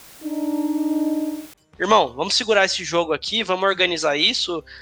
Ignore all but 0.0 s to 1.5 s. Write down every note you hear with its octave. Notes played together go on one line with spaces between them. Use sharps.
D4 D#4